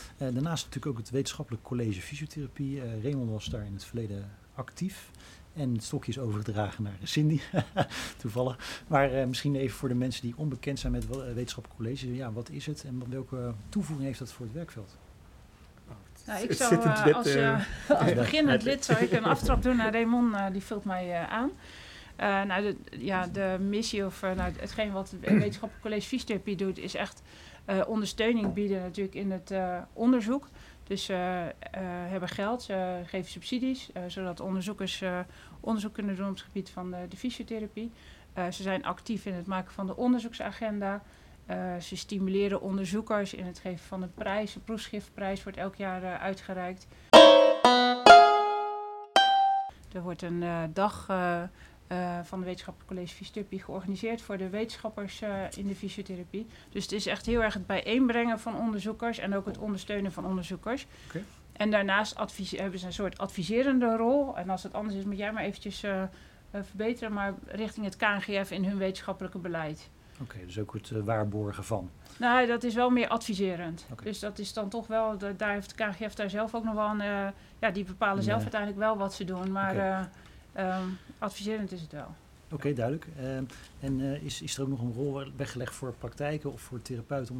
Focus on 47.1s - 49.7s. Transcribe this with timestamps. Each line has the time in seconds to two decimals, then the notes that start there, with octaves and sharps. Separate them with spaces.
47.13 D#4 E4 C5 C#5
47.65 B3
48.06 G#4 F5
49.16 G5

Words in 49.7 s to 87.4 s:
Er wordt een eh, dag van de Wetenschappelijk College Fysiotherapie georganiseerd voor de wetenschappers in de fysiotherapie. Dus het is echt heel erg het bijeenbrengen van onderzoekers en ook het ondersteunen van onderzoekers. Oké. En daarnaast hebben ze een soort adviserende rol. En als het anders is, moet jij maar eventjes verbeteren, maar richting het KNGF in hun wetenschappelijke beleid. Oké, dus ook het eh, waarborgen van. Nou, dat is wel meer adviserend. Dus dat is dan toch wel, da- daar heeft KGF daar zelf ook nog wel een, eh, ja, die bepalen zelf uiteindelijk wel wat ze doen, maar Oké. eh, ehm, adviserend is het wel. Oké, duidelijk. Ehm, en is, is er ook nog een rol weggelegd voor praktijken of voor therapeuten om